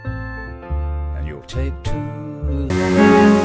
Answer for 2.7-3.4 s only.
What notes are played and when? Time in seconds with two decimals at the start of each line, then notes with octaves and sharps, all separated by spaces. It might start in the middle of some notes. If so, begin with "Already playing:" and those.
Already playing: F#2
2.96 G#3 C#4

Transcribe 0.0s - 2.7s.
and you'll take to